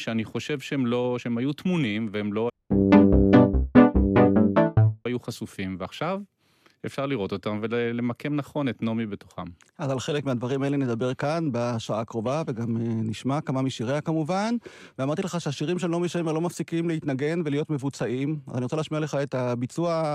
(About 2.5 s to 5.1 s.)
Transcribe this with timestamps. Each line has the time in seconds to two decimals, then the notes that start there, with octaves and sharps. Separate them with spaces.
2.71 C2 G2
2.92 B2 G#3 B3 D4
3.12 C2
3.33 B2 G#3 B3 D4
3.53 C2
3.75 B2 G#3 B3 D4
3.95 C2 G2
4.16 B2 G#3 B3 D4
4.36 A2
4.56 E3 A3 D4
4.77 A2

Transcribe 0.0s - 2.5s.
שאני חושב שהם לא, שהם היו טמונים והם לא